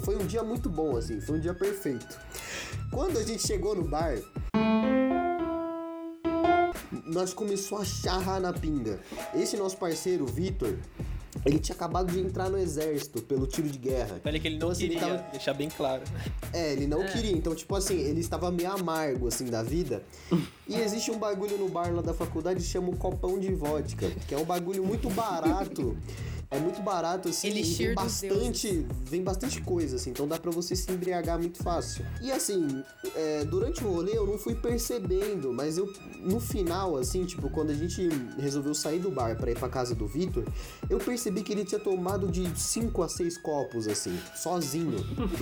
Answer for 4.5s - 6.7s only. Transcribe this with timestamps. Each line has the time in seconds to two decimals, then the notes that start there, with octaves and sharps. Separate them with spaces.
4.54 A3
4.83 C4
5.11 F4
5.39 E4
6.25 E4
6.44 F4